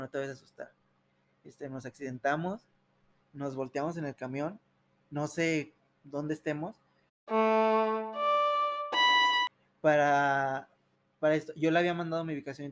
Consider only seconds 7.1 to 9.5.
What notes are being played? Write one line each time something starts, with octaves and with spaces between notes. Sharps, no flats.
A3
D5
B5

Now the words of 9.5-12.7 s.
para, para esto. Yo le había mandado mi ubicación